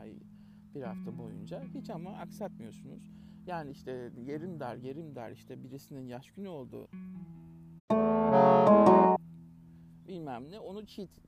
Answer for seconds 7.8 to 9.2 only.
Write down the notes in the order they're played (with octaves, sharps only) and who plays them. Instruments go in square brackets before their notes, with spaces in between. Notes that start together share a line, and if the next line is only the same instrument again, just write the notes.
[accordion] E2 [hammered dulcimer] A3
[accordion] C#3 F#3
[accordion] E2 [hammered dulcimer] G#3
[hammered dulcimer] F#3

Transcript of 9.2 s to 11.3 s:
bilmem ne onu cheat